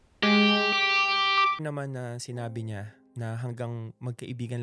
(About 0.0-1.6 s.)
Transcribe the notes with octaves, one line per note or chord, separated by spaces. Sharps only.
G#3 G4
D6
D6